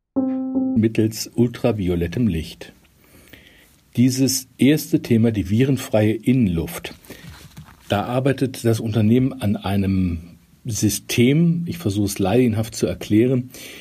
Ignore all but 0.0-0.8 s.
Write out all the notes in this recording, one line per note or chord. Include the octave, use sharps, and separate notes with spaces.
C4
C4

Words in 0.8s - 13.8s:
mittels ultraviolettem Licht. Dieses erste Thema, die virenfreie Innenluft, da arbeitet das Unternehmen an einem System, ich versuche es laienhaft zu erklären,